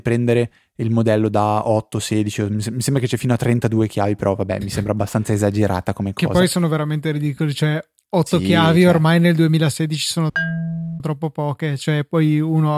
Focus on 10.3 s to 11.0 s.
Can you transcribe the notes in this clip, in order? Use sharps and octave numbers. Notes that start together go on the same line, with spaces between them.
E3